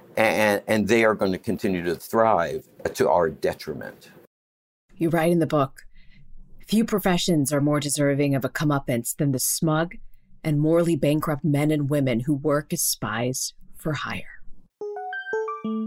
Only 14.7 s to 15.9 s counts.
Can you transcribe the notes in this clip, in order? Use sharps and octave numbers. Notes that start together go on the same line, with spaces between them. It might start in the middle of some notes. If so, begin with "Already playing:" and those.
G#4
F#5
G6
A4
D6
A3